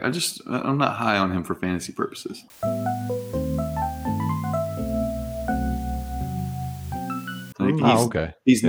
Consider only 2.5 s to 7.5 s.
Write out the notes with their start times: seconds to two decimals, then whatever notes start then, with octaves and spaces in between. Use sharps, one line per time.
2.63 A2 G3 B3 E5
2.86 F#5
3.10 B4
3.33 D#2 D#3 A3 C4 C5
3.58 E5
3.77 A5
3.82 G5
4.05 G2 D#3 A3 C4 A5
4.20 B5
4.29 C6
4.44 F#5
4.54 E5
4.77 C2 B2 A3 C4
5.48 C2 B2 F#3 A3 C4 F#5
6.21 E2 C3 F#3
6.92 B2 F#3 C4 G5
7.10 E6
7.28 F#6